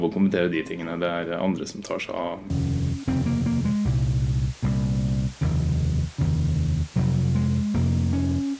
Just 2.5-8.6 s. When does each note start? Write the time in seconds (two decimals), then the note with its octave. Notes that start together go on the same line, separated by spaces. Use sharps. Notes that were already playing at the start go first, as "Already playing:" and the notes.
Already playing: F1 D#2 C#3 C#4
3.07 F1 D#2 C#3 C4
3.26 A#3
3.46 A#3
3.65 G#3
3.85 C2 A#2
4.63 C2 A#2
5.41 F1 D#2 C#3
6.18 F1 D#2 C#3
6.96 F1 F2 C3 F#3
7.35 G#3
7.74 F1 F2 C3 A#3
8.13 C#4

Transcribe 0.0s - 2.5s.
å kommentere de tingene. Det er andre som tar seg av